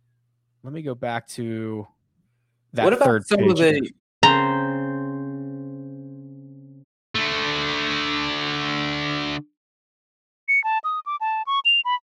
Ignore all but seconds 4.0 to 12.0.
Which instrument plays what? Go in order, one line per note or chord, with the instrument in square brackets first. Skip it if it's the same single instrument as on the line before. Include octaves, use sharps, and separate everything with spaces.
[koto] C#3 C4 C5 [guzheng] A#5
[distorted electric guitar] D3 A3
[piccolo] C#7
A5
D#6
D6
A5
C#6
F7
B5